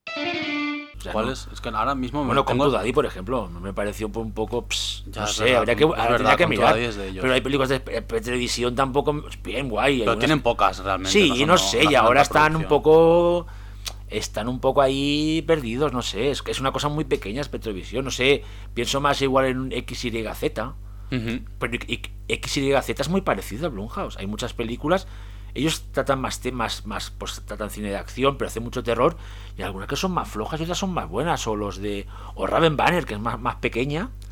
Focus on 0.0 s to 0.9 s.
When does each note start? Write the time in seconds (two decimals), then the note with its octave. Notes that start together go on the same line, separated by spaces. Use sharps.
0.08 E5
0.16 D4
0.25 F4
0.34 D#4
0.42 D4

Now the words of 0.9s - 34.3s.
O sea, ¿Cuál no- es? Es que ahora mismo me Bueno, con tengo- Tu Daddy, por ejemplo, me pareció un poco. pss, Ya, no es sé, verdad, habría que, es habría verdad, que con mirar. Es. Pero hay películas de Spectrevision tampoco bien guay. Pero algunas- tienen pocas realmente. Sí, son- no sé, y ahora están un poco. Están un poco ahí perdidos, no sé. Es que es una cosa muy pequeña Spectrevision, no sé. Pienso más igual en XYZ. Ujú. Pero y- XYZ es muy parecido a Blumhouse. Hay muchas películas. Ellos tratan más temas, más, pues tratan cine de acción, pero hacen mucho terror. Y algunas que son más flojas y otras son más buenas. O los de. O Raven Banner, que es más, más pequeña.